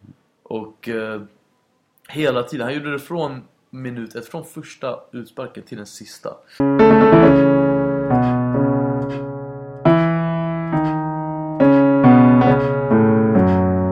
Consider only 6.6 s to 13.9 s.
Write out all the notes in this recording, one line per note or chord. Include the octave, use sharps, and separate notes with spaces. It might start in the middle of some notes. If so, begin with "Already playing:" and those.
Already playing: C#3 C#4
A3 A4
A3 A4
A3 A4
E3 E4
C#3 C#4
B2 B3
C#3 C#4
E3 E4
D#3 D#4
C#3 C#4
B2 B3
B3
C#3 C#4
A2 A3
F#2 F#3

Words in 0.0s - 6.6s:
Och eh, hela tiden, han gjorde det från minut ett, från första utsparken till den sista.